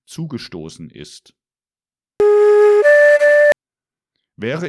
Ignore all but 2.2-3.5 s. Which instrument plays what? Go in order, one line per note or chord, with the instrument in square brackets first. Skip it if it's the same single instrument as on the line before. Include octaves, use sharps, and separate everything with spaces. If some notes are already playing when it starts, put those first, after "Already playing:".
Already playing: [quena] G#4
D5
D5